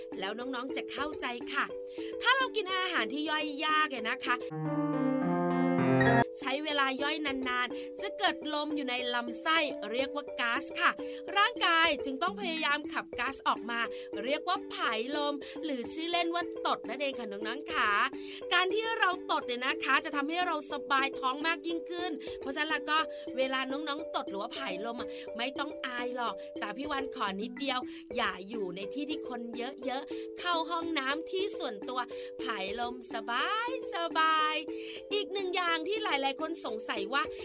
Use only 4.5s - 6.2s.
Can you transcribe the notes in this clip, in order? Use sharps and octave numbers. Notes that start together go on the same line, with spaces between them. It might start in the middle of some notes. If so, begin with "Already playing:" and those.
Already playing: D#3
D4
C4
F3
C4
C3
A#6
A#3 G#6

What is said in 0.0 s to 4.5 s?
แล้วน้องๆจะเข้าใจค่ะถ้าเรากินอาหารที่ย่อยยากเนี่ยนะคะ